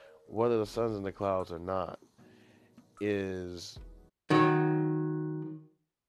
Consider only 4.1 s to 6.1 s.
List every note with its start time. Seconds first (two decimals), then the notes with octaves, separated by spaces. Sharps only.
4.30 D#3 F#3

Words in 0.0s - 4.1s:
whether the sun's in the clouds or not, is